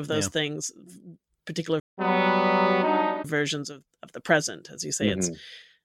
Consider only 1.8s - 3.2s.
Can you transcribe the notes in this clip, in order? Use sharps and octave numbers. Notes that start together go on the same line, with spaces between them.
F#3 G3 B3
D4 D#4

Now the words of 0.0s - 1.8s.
of those yeah. things, particular